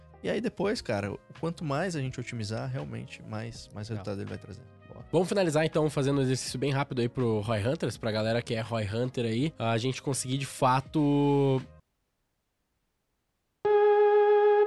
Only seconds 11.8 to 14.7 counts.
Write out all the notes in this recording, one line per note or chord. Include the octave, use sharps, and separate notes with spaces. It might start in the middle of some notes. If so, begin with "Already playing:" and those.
G#4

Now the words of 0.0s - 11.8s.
E aí depois, cara, quanto mais a gente otimizar, realmente, mais, mais Legal. resultado ele vai trazer. Vamos finalizar então fazendo um exercício bem rápido aí pro Roy Hunters, pra galera que é Roy Hunter aí, a gente conseguir de fato